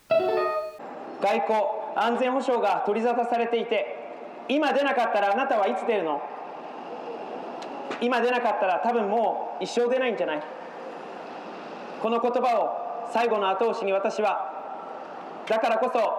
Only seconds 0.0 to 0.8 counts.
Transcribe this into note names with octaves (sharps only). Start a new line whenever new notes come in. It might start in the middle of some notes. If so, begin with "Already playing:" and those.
E5
F#4
A4
D#5